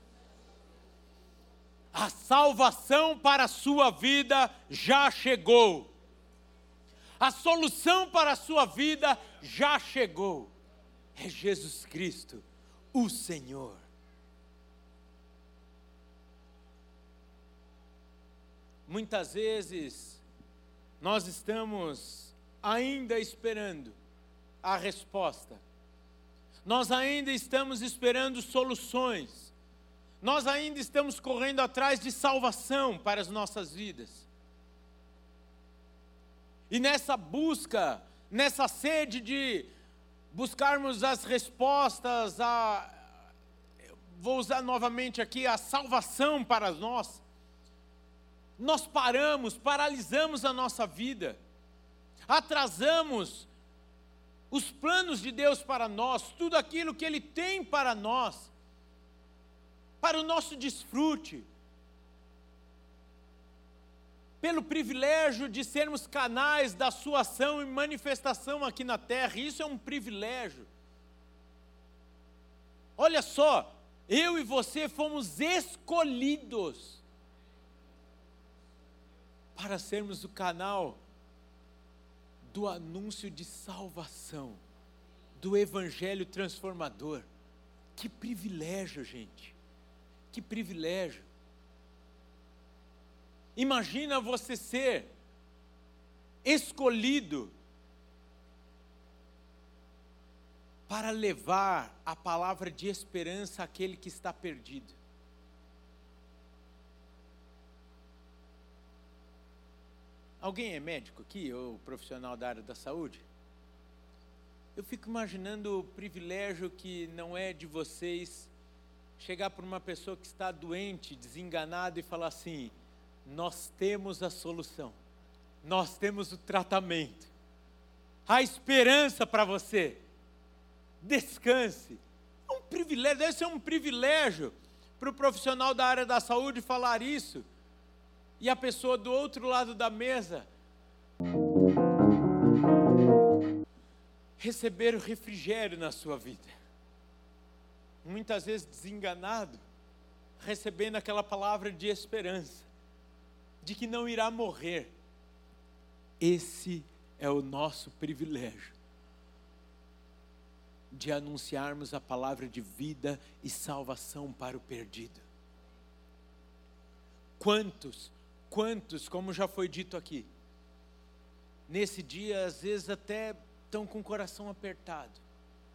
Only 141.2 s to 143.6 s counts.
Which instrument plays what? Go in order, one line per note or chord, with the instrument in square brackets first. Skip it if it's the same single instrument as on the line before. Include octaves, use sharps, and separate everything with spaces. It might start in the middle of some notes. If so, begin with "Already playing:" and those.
Already playing: [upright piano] F2
D#3 A#3
[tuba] F#2 [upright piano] D3
[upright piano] F3 B3
[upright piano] D2 [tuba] G#2
[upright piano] D3 F#3
[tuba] A#2 [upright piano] D3
[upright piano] F3 A#3 D#4
[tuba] B2 [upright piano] F3
[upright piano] A#3 F4 A#4
G#2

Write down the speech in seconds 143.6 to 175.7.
receber o refrigério na sua vida. Muitas vezes desenganado, recebendo aquela palavra de esperança, de que não irá morrer. Esse é o nosso privilégio de anunciarmos a palavra de vida e salvação para o perdido. Quantos, quantos, como já foi dito aqui, nesse dia às vezes até estão com o coração apertado,